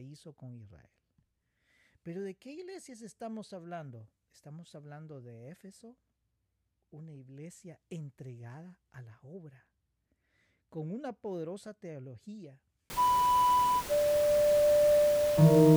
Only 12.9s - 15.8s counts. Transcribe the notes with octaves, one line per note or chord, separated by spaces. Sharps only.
B5
D5
D#3 E3